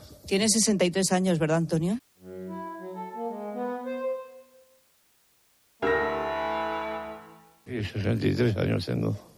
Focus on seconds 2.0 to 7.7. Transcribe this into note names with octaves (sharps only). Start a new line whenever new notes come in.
F#2
E4
F#3
A4
A#3
G#3
B3
C5
D2 E3 A3 G4 A#4 E6 A#6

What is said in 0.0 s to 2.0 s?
Tienes 63 años, ¿verdad, Antonio?